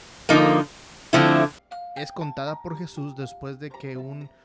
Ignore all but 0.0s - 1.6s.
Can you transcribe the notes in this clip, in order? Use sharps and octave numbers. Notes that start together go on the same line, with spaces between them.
D3 F3 A#3 D#4
D3 F3 A3 C4 E4